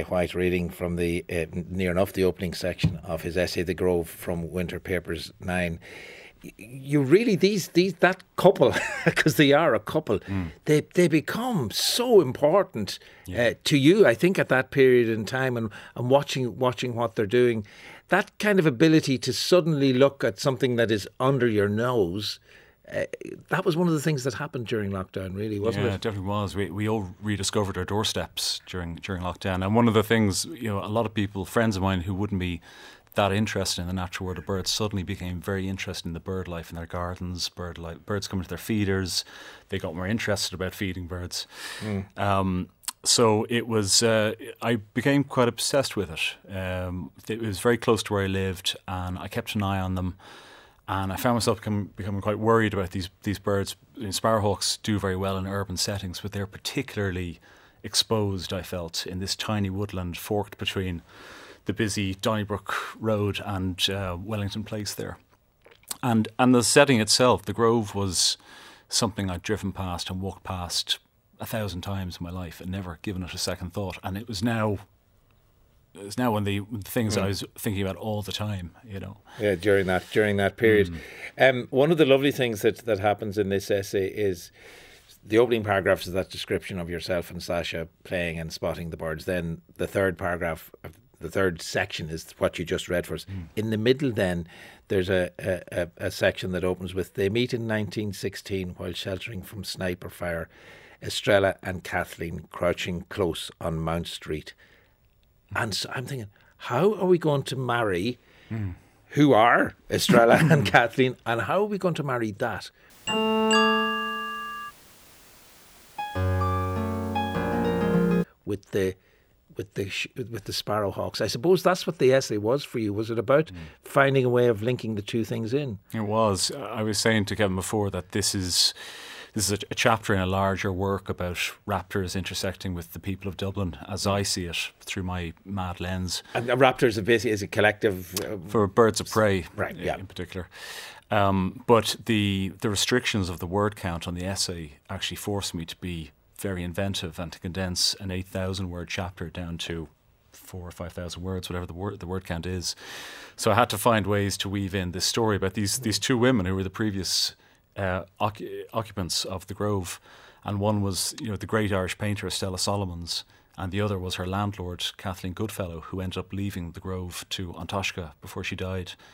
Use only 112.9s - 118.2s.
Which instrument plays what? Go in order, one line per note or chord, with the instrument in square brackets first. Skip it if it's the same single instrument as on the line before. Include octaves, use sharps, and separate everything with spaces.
[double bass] A3 [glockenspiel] F7
[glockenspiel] D6 G#6 F7
[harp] G#5
F#2
D6
A3
G#5
A#1
A#3
A#4
G#3
F3
G#4